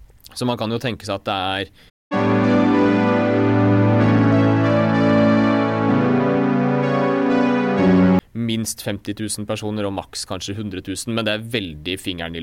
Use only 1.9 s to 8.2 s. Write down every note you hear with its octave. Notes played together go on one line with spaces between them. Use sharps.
A2 G3 B3 D4 C#5
D5
B4
A2 E3 A3 C#4 C#5
E5
D5
D5
C#3 G3 B3
C#5
B4
G2 F#3 C#4 C#5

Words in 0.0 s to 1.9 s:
Så man kan jo tenke seg at det er